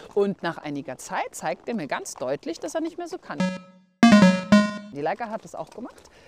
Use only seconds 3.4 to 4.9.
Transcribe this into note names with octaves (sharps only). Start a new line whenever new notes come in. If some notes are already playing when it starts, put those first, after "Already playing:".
Already playing: F#3
A#3
G#3
F#3
G#3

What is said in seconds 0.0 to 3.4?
Und nach einiger Zeit zeigt er mir ganz deutlich, dass er nicht mehr so kann.